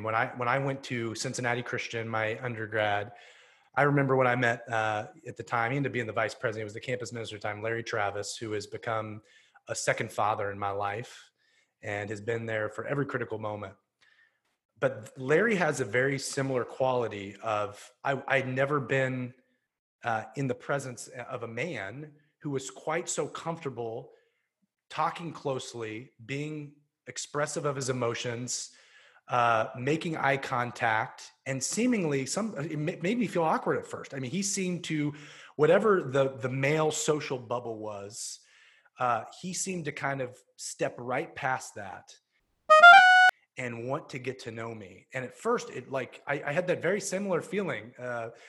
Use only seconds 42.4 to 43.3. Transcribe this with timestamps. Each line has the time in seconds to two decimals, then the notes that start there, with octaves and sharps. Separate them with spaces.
42.70 D#5
42.82 F5
42.93 G5
42.96 F#5